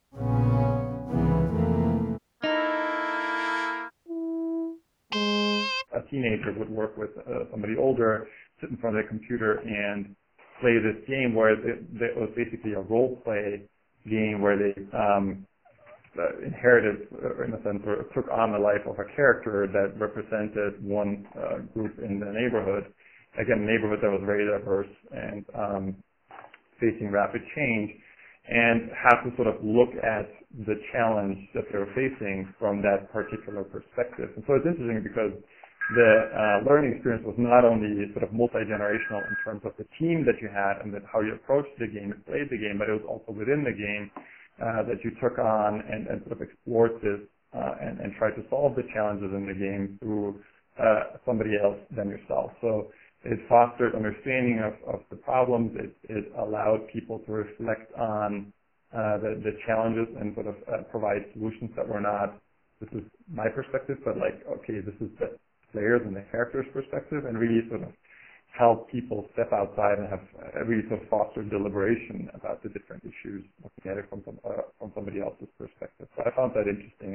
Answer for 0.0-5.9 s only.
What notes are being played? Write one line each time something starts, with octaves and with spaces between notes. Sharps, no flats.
A#1 A#2 C#3 B3 C#4
C2 G#2 C#3 E3 B3
F2 C3 E3 A3 A#3
A#3 D#4 E4 A4
E4
G#3 C5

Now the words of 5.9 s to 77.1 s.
a teenager would work with uh, somebody older, sit in front of their computer and play this game where it, was basically a role play game where they um, inherited, in a sense, or took on the life of a character that represented one uh, group in the neighborhood again, a neighborhood that was very diverse and um, facing rapid change, and have to sort of look at the challenge that they were facing from that particular perspective. And so it's interesting because the uh, learning experience was not only sort of multi-generational in terms of the team that you had and how you approached the game and played the game, but it was also within the game uh, that you took on and, and sort of explored this uh, and, and tried to solve the challenges in the game through uh, somebody else than yourself. So it fostered understanding of, of the problems. It, it allowed people to reflect on uh, the, the challenges and sort of uh, provide solutions that were not, this is my perspective, but like, okay, this is the players and the characters' perspective, and really sort of help people step outside and have uh, really sort of foster deliberation about the different issues, looking at it from some, uh, from somebody else's perspective. So I found that interesting,